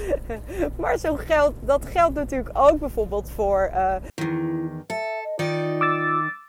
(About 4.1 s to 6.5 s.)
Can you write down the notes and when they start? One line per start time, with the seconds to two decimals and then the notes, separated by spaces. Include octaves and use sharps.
4.18 E2 D#3 E4
4.90 A4 E5
5.24 D#5
5.39 D#3 D#4 F4 D5
5.81 D6 E6 A6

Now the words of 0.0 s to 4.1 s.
maar zo geldt, dat geldt natuurlijk ook bijvoorbeeld voor uh,